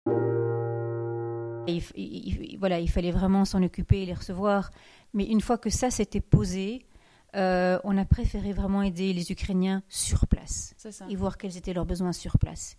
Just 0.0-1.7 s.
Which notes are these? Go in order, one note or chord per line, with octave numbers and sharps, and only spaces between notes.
A#2 G4 A#4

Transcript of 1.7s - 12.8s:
Et, voilà, il fallait vraiment s'en occuper et les recevoir. Mais une fois que ça s'était posé, on a préféré vraiment aider les Ukrainiens sur place et voir quels étaient leurs besoins sur place.